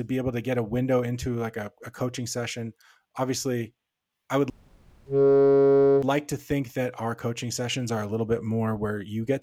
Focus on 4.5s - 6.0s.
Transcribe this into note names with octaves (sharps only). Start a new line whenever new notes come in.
C#3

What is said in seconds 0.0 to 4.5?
be able to get a window into like a, a coaching session. Obviously, I would